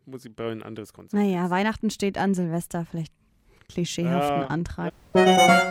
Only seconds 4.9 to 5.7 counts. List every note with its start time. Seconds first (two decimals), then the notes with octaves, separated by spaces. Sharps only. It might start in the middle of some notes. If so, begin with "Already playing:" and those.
5.15 F#3 D#5
5.26 F#3 F#5
5.37 F3 F#5
5.48 F#3 F5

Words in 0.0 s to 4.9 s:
Muss ich bei ein anderes Konzept. Naja, Weihnachten steht an, Silvester, vielleicht klischeehaften Antrag.